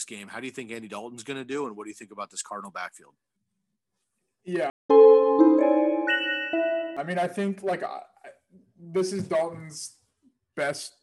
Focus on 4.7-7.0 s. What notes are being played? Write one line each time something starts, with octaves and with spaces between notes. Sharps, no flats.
C#4 A4 C5 G#5 C6
D#4 E4 C5
C#5 D5 G#5
F#6 A#6 E7 F#7
E4 E5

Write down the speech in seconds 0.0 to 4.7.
game. How do you think Andy Dalton's going to do, and what do you think about this Cardinal backfield? Yeah,